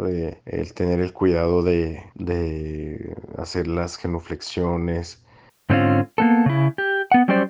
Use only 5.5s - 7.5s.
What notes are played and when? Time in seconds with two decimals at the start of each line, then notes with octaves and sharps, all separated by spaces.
5.70 G#2 D3 A3 C4 C#4 F4
6.18 A#3 B3 A4
6.46 C#3 E4
6.78 G4
7.12 B3 F#5
7.28 F#3 G3 C#4 G4 C5 D5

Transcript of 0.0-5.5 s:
De, el tener el cuidado de, de hacer las genuflexiones,